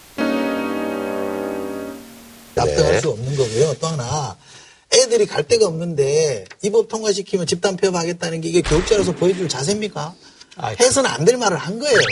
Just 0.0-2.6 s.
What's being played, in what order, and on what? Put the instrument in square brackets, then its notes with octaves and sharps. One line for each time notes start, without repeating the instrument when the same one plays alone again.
[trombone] G2 [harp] A#3 A4 F#6 [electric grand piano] C#4 D#4